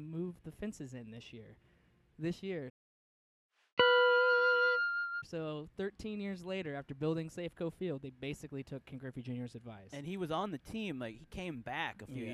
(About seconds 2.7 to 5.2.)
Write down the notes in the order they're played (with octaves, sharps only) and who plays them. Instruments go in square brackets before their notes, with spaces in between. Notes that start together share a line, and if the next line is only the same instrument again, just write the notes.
[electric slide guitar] B4 [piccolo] F6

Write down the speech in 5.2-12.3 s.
So 13 years later, after building Safeco Field, they basically took Ken Griffey Jr.'s advice. And he was on the team. Like he came back a few Yeah.